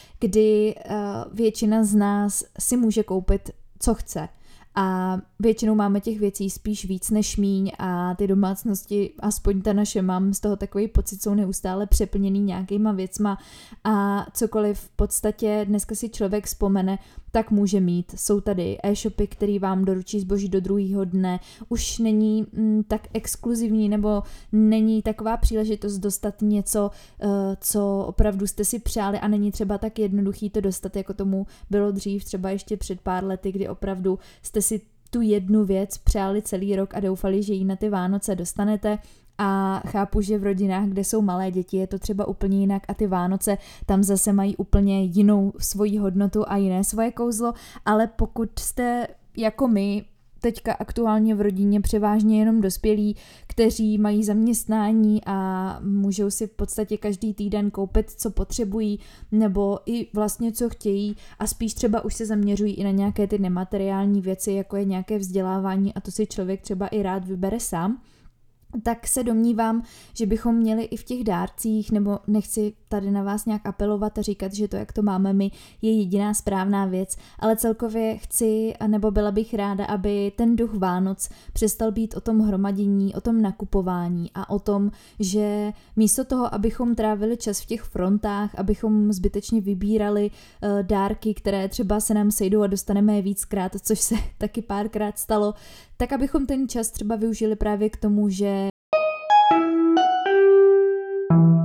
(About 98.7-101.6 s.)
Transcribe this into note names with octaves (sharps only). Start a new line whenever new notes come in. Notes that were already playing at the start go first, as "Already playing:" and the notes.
D#5
G#5
E4
F#5
G4
E3